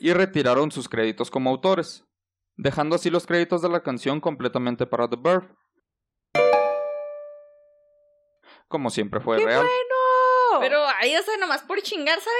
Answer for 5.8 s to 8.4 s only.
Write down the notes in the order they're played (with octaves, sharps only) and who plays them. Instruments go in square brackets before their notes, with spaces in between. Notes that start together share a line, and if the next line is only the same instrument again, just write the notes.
[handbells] B4 F5 [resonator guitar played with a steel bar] D5
[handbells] G#5